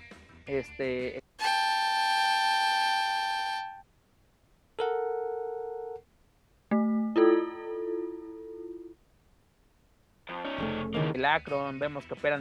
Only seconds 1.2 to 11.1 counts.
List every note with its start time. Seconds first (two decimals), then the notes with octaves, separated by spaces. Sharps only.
1.39 G5 A5
4.79 A4 A#4 F#5
6.71 A3
7.16 E4 F4 A4
10.29 F2
10.44 C#4 D#4
10.58 F1 C#3 A3
10.94 C#2 D#3 E3 A#3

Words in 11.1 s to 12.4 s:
el Akron, vemos que operan